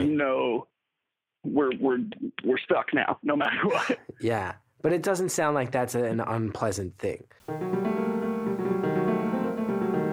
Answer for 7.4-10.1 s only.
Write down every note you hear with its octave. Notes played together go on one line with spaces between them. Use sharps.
D#3
F#3
G3
A3
A#3
A3
G3
F#3
G3
F#3
D#3
F#3
A3
A#3
C4
A#3
A3
G3
F#3
D#3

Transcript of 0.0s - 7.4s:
There's no, we're we're we're stuck now, no matter what. Yeah. But it doesn't sound like that's an unpleasant thing.